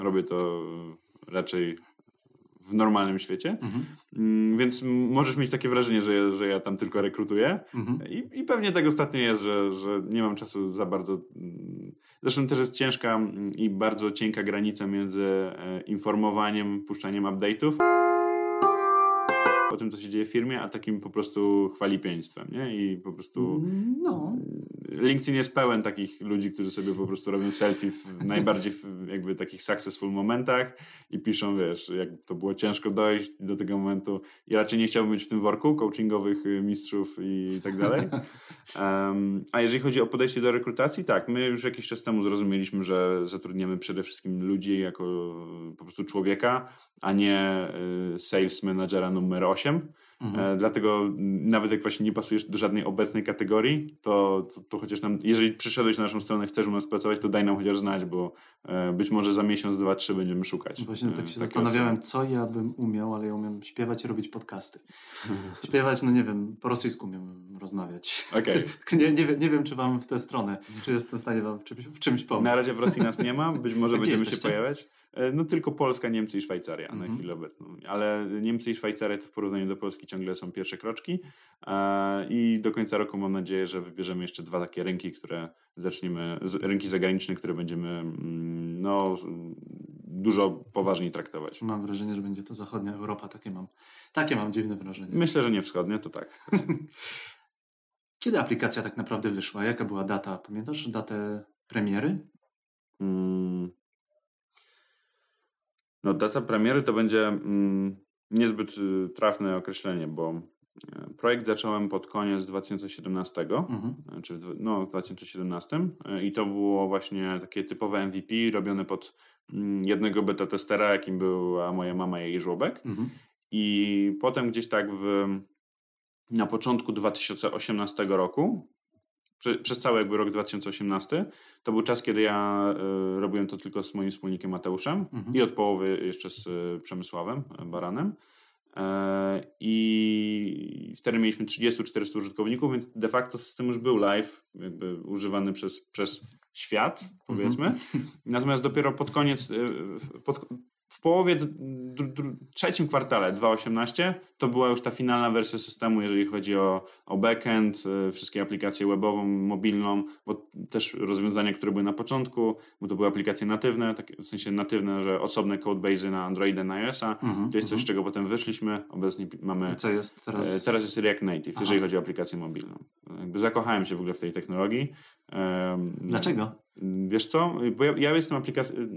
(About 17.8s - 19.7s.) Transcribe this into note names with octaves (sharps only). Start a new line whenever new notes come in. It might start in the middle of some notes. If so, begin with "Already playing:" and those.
Already playing: F4 G#4
G4
C5
B4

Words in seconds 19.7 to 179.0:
o tym, co się dzieje w firmie, a takim po prostu chwalipieństwem. Nie? I po prostu. No. LinkedIn jest pełen takich ludzi, którzy sobie po prostu robią selfie w najbardziej jakby takich successful momentach i piszą, wiesz, jak to było ciężko dojść do tego momentu i raczej nie chciałbym być w tym worku coachingowych y, mistrzów i tak dalej. Um, a jeżeli chodzi o podejście do rekrutacji, tak, my już jakiś czas temu zrozumieliśmy, że zatrudniamy przede wszystkim ludzi jako po prostu człowieka, a nie y, sales managera numer 8. Mhm. E, dlatego nawet jak właśnie nie pasujesz do żadnej obecnej kategorii, to, to, to, chociaż nam, jeżeli przyszedłeś na naszą stronę, chcesz u nas pracować, to daj nam chociaż znać, bo e, być może za miesiąc, dwa, trzy będziemy szukać. Właśnie tak się zastanawiałem, osoby. co ja bym umiał, ale ja umiem śpiewać i robić podcasty. Śpiewać, no nie wiem, po rosyjsku umiem rozmawiać. Okay. nie, nie, wiem, nie wiem, czy wam w tę stronę, czy jestem w stanie wam w czymś, w czymś pomóc. Na razie w Rosji nas nie ma, być może będziemy jesteście? się pojawiać. E, no tylko Polska, Niemcy i Szwajcaria mm -hmm. na mhm. chwilę obecną. Ale Niemcy i Szwajcaria to w porównaniu do Polski ciągle są pierwsze kroczki e, i do końca roku mam nadzieję, że wybierzemy jeszcze dwa takie rynki, które zaczniemy, rynki zagraniczne, które będziemy mm, no, dużo poważniej traktować. Mam wrażenie, że będzie to zachodnia Europa, takie mam, takie mam dziwne wrażenie. Myślę, że nie wschodnia, to tak. Kiedy aplikacja tak naprawdę wyszła? Jaka była data? Pamiętasz datę premiery? Hmm. No, data premiery to będzie mm, niezbyt y, trafne określenie, bo e, projekt zacząłem pod koniec 2017, mhm. E, czy w, no, w 2017 e, i to było właśnie takie typowe MVP robione pod mm, jednego beta testera, jakim była moja mama i jej żłobek. Mhm. I potem gdzieś tak w, na początku 2018 roku przez cały jakby rok 2018. To był czas, kiedy ja y, robiłem to tylko z moim wspólnikiem Mateuszem mhm. i od połowy jeszcze z y, Przemysławem e, Baranem. E, I wtedy mieliśmy 30-40 użytkowników, więc de facto system już był live, jakby używany przez, przez świat, powiedzmy. Mhm. Natomiast dopiero pod koniec, pod, w połowie, trzecim kwartale 2018 to była już ta finalna wersja systemu, jeżeli chodzi o, o backend, y, wszystkie aplikacje webową, mobilną, bo też rozwiązania, które były na początku, bo to były aplikacje natywne, tak, w sensie natywne, że osobne codebase na Androida, na iOS-a. Mhm, to jest coś, z czego potem wyszliśmy. Obecnie mamy. Co jest teraz? E, teraz jest React Native, Aha. jeżeli chodzi o aplikację mobilną. Jakby zakochałem się w ogóle w tej technologii. Dlaczego? Wiesz co? Bo ja, ja jestem aplikac-